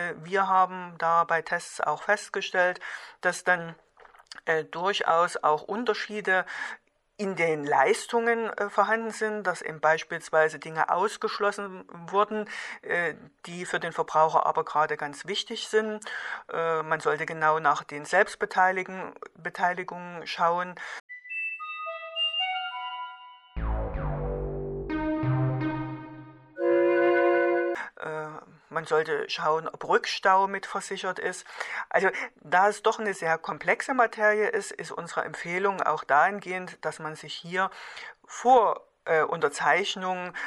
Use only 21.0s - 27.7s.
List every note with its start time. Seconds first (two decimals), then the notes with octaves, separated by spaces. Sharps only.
21.09 B6
21.30 E7
21.60 D#6
21.86 E5
22.15 F7
22.39 F#5
22.54 F6
22.71 B5
23.57 A1
23.94 G1
24.90 D#4
25.23 C3
25.61 D#4
26.57 F4 B4 C#5 F#6